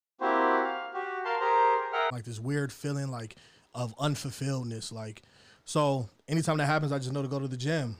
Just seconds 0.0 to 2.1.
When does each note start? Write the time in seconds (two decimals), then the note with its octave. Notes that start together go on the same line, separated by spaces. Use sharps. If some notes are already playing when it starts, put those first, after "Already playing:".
0.21 A#3 C4 E4 F#4 G4 C5
0.64 F5
0.94 F#4 G4
1.25 A#4 F5 A5 C6
1.41 G4 G#4 A#4 C5 A#5
1.93 G#4 A#4 E5 F#5 G5 F6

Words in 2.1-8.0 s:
Like this weird feeling like of unfulfilledness. Like so anytime that happens, I just know to go to the gym.